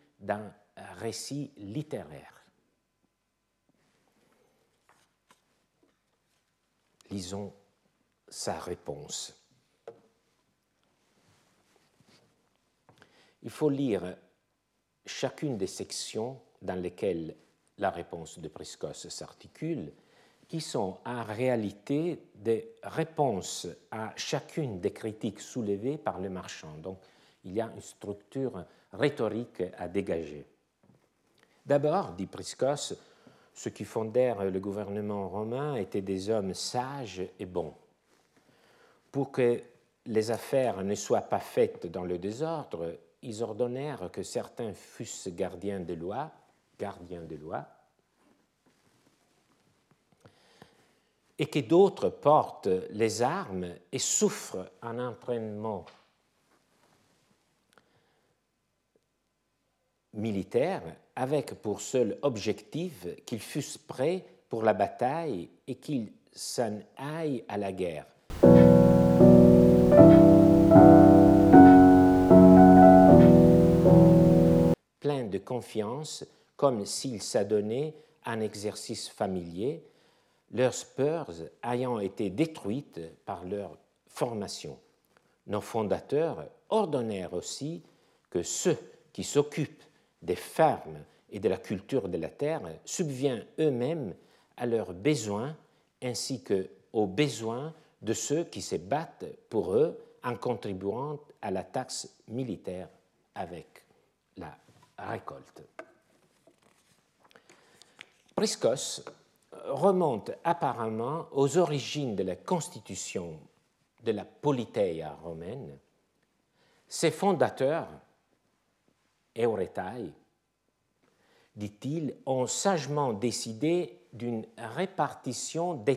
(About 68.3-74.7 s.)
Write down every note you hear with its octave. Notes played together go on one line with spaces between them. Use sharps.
E2 B2 F#3 C#5
E2 B2 F#3 D5
D5
G2 E3 E5
E5
G2 E3 F#5
F#2 C#3 F#3 F#5
F#2 C#3 F#3 E5
F#5
F#5
E5
E2 B2 F#3 D5
E2 B2 F#3 C#5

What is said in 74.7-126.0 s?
pleins de confiance, comme s'ils s'adonnaient un exercice familier, leurs peurs ayant été détruites par leur formation. Nos fondateurs ordonnèrent aussi que ceux qui s'occupent des fermes et de la culture de la terre subviennent eux-mêmes à leurs besoins ainsi qu'aux besoins de ceux qui se battent pour eux en contribuant à la taxe militaire avec la récolte. Priscos remonte apparemment aux origines de la constitution de la Politeia romaine. Ses fondateurs, Euretai, dit-il, ont sagement décidé d'une répartition des